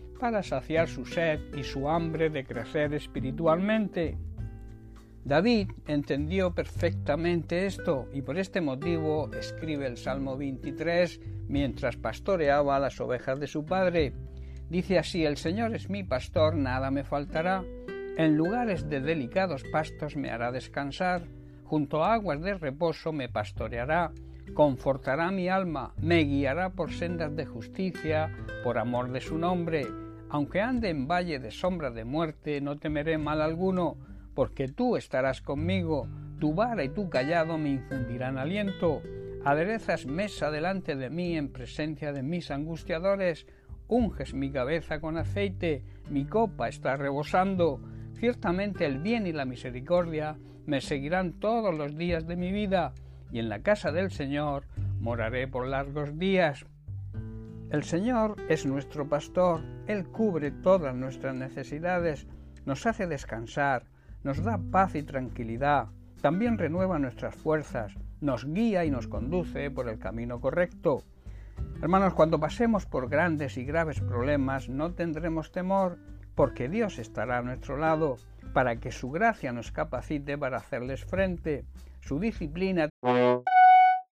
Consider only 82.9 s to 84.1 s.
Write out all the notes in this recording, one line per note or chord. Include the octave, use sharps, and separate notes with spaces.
B2
F#5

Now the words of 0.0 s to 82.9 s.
para saciar su sed y su hambre de crecer espiritualmente. David entendió perfectamente esto y por este motivo escribe el Salmo 23 mientras pastoreaba las ovejas de su padre. Dice así, el Señor es mi pastor, nada me faltará. En lugares de delicados pastos me hará descansar, junto a aguas de reposo me pastoreará, confortará mi alma, me guiará por sendas de justicia, por amor de su nombre. Aunque ande en valle de sombra de muerte, no temeré mal alguno, porque tú estarás conmigo, tu vara y tu callado me infundirán aliento. Aderezas mesa delante de mí en presencia de mis angustiadores, unges mi cabeza con aceite, mi copa está rebosando. Ciertamente el bien y la misericordia me seguirán todos los días de mi vida, y en la casa del Señor moraré por largos días. El Señor es nuestro pastor, Él cubre todas nuestras necesidades, nos hace descansar, nos da paz y tranquilidad, también renueva nuestras fuerzas, nos guía y nos conduce por el camino correcto. Hermanos, cuando pasemos por grandes y graves problemas no tendremos temor, porque Dios estará a nuestro lado para que su gracia nos capacite para hacerles frente. Su disciplina